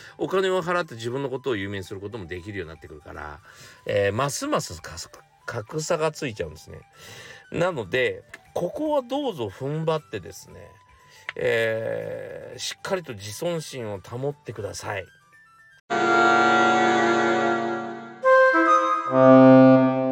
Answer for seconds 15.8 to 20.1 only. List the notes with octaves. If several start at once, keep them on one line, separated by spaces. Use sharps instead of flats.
A2 C#3 G3 A#3 F4 F#5
C5
E4
D#6
C3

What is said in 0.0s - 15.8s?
お金を払って自分のことを有名にすることもできるようになってくるから、えー、ますます格差がついちゃうんですね。なのでここはどうぞ踏ん張ってですね、えー、しっかりと自尊心を保ってください。